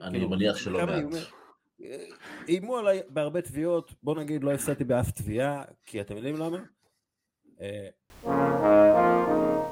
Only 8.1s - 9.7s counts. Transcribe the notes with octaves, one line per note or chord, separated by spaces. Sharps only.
F2 C#3 F3 A#3 C#4
G#2 G#3 D#4
F2 F3 A#3 F4
F2 C#3 A#3 D#4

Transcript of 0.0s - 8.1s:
אני כאילו, מניח שלא מעט. איימו עליי בהרבה תביעות, בוא נגיד לא הפסדתי באף תביעה, כי אתם יודעים למה? אה,